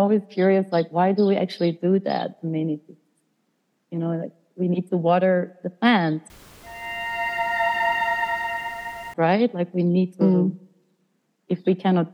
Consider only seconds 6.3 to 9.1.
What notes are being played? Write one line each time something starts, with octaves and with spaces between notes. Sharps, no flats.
F5 A#5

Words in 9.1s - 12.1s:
right? Like we need to. Mm if we cannot